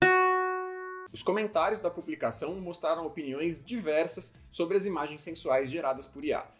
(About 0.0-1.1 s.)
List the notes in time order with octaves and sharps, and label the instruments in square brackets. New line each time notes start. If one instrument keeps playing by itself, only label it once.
[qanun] F#4